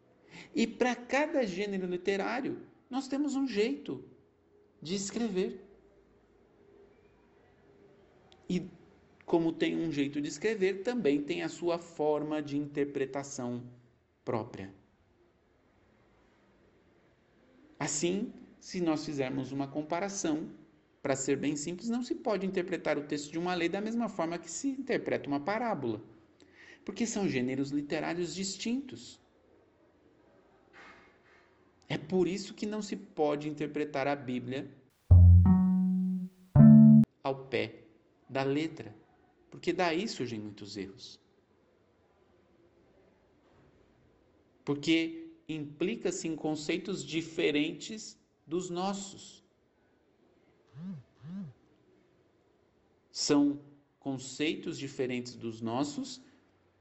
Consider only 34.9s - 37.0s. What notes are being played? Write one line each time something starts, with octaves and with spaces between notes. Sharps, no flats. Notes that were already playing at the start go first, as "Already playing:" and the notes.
F2
F#3
D3 A3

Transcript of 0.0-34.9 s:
E para cada gênero literário, nós temos um jeito de escrever. E como tem um jeito de escrever, também tem a sua forma de interpretação própria. Assim, se nós fizermos uma comparação, para ser bem simples, não se pode interpretar o texto de uma lei da mesma forma que se interpreta uma parábola, porque são gêneros literários distintos. É por isso que não se pode interpretar a Bíblia